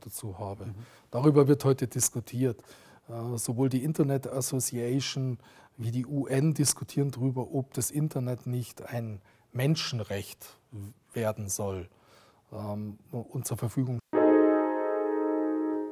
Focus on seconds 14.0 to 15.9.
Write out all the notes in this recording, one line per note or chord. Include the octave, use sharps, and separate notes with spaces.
D#4 F#4 G#4 A4 C5 D#5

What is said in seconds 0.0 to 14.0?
dazu habe. Mhm. Darüber wird heute diskutiert. Äh, sowohl die Internet Association wie die UN diskutieren darüber, ob das Internet nicht ein Menschenrecht werden soll ähm, und zur Verfügung